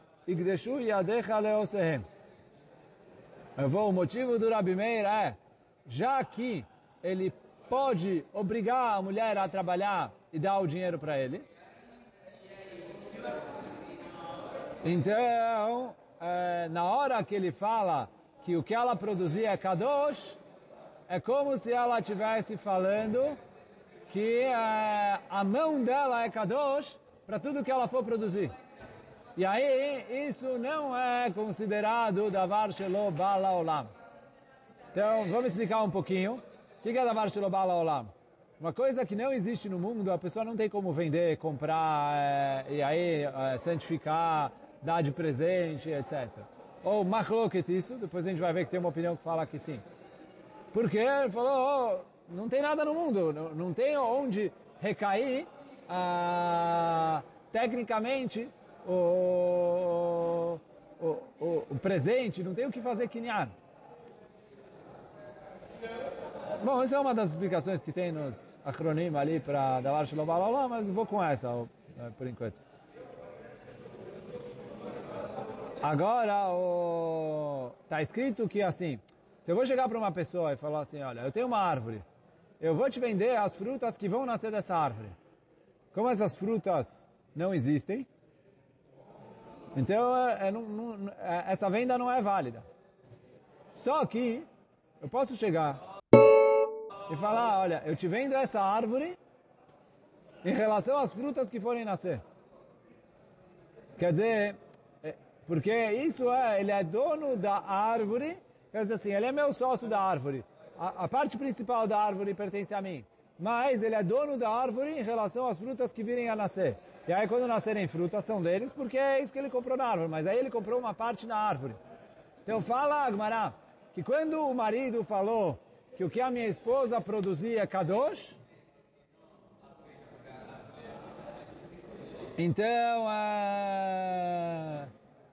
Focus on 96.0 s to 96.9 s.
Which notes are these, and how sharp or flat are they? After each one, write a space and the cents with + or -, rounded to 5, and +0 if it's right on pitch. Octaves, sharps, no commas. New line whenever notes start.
A4 -10 C#5 +0